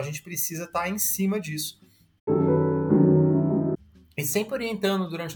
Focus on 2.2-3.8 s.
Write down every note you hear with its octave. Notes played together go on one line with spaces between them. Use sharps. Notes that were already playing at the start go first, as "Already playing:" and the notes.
F#2 D#3 F#3 A4
B4
F#2 D#3 F#3
E4
D#3 F#3 D#4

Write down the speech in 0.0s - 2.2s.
a gente precisa estar tá em cima disso.